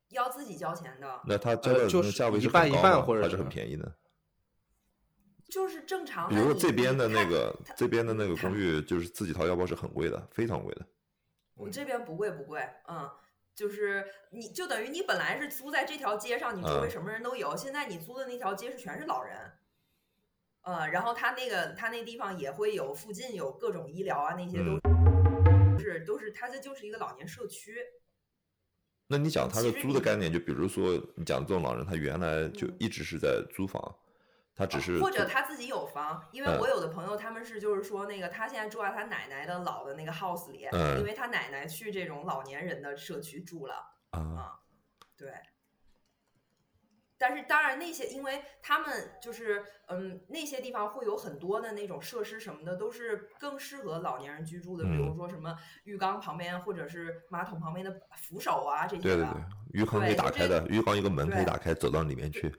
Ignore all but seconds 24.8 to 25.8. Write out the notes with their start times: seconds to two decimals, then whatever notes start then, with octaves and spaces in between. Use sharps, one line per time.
24.85 E2
25.06 F#2
25.25 F#2
25.46 G2